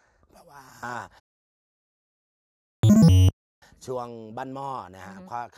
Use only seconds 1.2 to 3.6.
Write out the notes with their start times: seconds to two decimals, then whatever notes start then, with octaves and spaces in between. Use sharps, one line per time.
2.83 A2
2.90 G#3
2.96 A3
3.02 E3
3.09 F#2